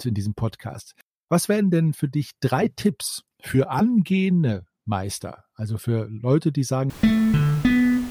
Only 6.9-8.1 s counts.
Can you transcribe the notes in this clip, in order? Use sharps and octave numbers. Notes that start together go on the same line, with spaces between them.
A3
D3
B3